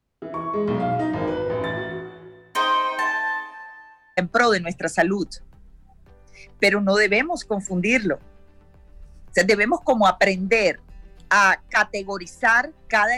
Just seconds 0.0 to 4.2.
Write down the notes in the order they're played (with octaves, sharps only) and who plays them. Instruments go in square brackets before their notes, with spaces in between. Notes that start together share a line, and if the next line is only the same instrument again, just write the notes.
[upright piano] E3
C#6
G#3
B1
F5
D#4
G#1
B4
A1
A6
F#4
[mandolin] D#4 C5 D#5 G5
A5